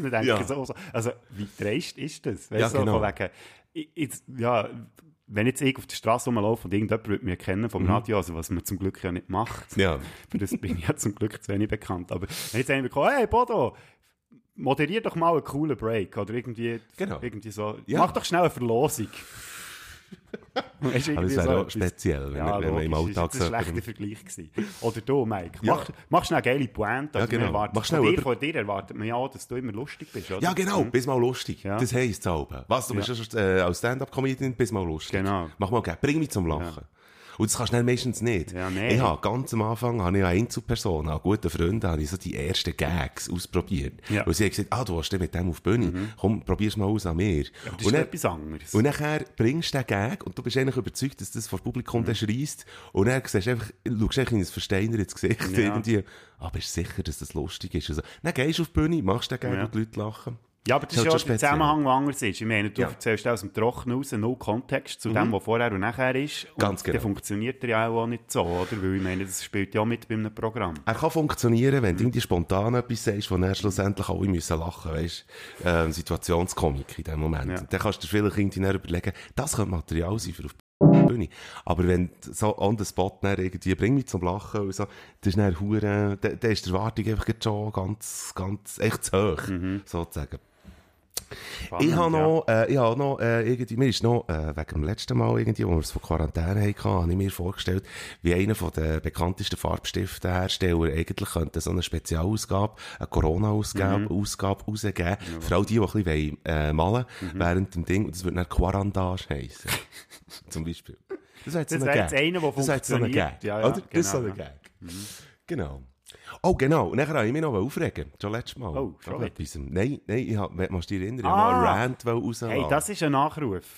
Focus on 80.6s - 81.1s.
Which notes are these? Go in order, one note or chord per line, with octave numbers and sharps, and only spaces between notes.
C#3 E3 G3